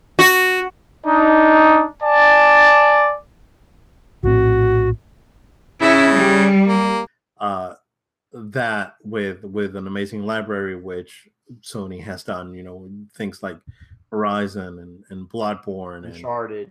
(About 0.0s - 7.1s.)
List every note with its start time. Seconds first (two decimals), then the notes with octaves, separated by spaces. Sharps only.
0.19 F#4
1.06 D4 D#4
2.03 D5 G#5 A5
4.23 A#1 A2 C4 F#4
5.82 C#3 C#4 E4
6.12 G3
6.67 A#3